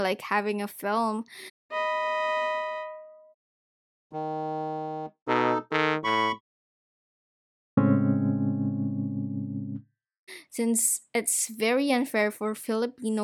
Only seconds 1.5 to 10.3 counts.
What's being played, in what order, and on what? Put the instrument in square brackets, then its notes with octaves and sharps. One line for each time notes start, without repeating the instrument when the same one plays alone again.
[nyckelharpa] D#5 B5
[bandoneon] D#3
[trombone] B2 [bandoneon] D#4 A4
[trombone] D#3 [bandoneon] A4
[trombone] A2 [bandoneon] B5 C#6
[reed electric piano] A2 C#3 G#3 C4 C#4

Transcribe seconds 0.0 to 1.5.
like having a film,